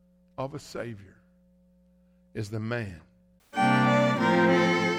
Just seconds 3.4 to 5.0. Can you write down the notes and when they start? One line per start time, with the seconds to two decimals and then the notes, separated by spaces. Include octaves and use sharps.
3.55 C3 G3 A#3 D4 G5
3.87 D5
4.18 A2 F3 C4 A#4
4.50 A4